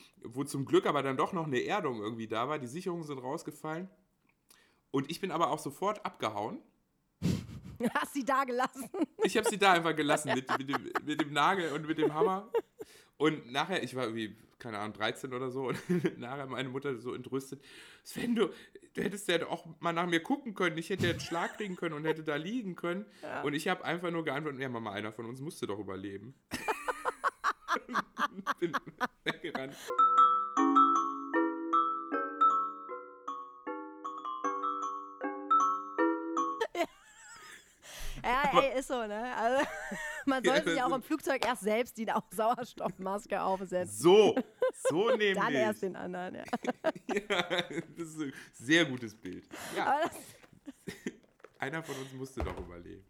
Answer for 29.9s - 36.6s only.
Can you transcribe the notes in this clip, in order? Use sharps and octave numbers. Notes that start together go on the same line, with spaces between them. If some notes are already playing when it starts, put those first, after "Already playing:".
Already playing: F#4 B4
E6
D6 E6
C#4 E4 G#4 C#6 D#6
D6 E6
C#6 D#6
E4 G#4 B4
D6 E6
D4 G4 A#4 C#5
E6
C#6 D#6
F#4 B4
C#6 D#6
D#4 G4 B4
C#6 D#6
D#6
C6 D6
D4 G4 B4 C#6 D#6
D6 E6
C#6 D#6
D4 G4 C5
E6
C#6 D#6
E4 G#4 B4
C#6 D#6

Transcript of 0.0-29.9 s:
Wo zum Glück aber dann doch noch eine Erdung irgendwie da war. Die Sicherungen sind rausgefallen. Und ich bin aber auch sofort abgehauen. Hast sie da gelassen? Ich habe sie da einfach gelassen mit, mit, dem, mit dem Nagel und mit dem Hammer. Und nachher, ich war irgendwie, keine Ahnung, 13 oder so, und nachher meine Mutter so entrüstet, Sven, du, du hättest ja auch mal nach mir gucken können, ich hätte ja einen Schlag kriegen können und hätte da liegen können. Und ich habe einfach nur geantwortet, ja Mama, einer von uns musste doch überleben. Bin weggerannt.